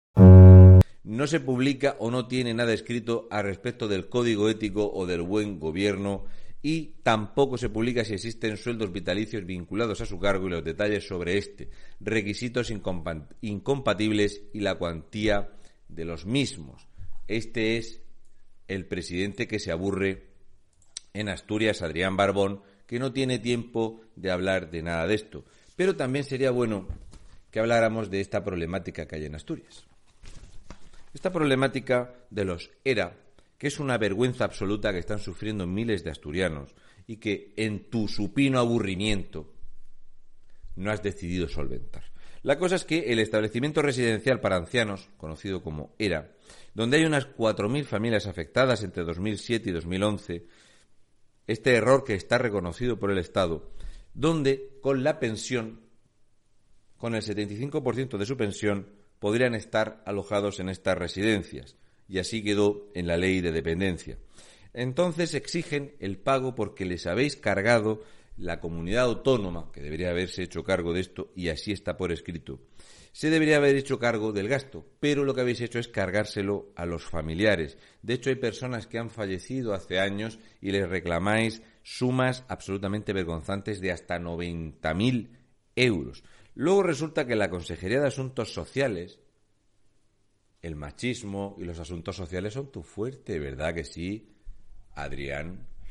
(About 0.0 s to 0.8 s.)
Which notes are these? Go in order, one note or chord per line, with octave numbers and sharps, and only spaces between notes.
F#2